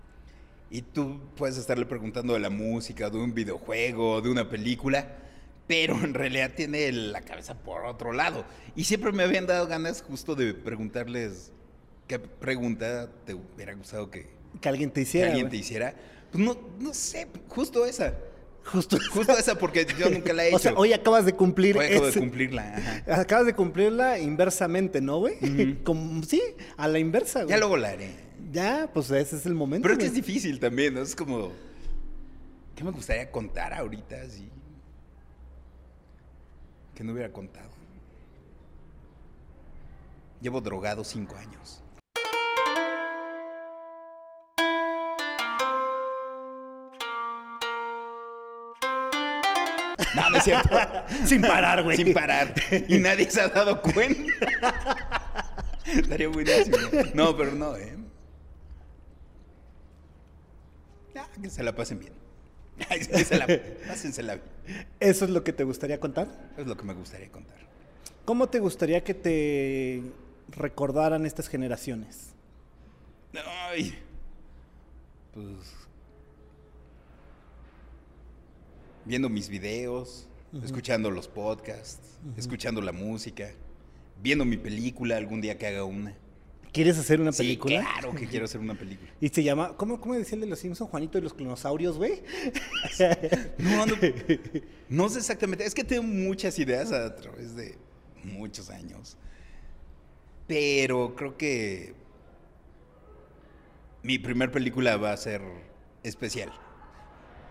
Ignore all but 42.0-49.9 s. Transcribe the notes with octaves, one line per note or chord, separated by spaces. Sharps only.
A#4
A4
A#4
C4
D4
E4
E4
D4
A#3
C4
A#3
A#3
C4
D4
G4
F4
E4
F4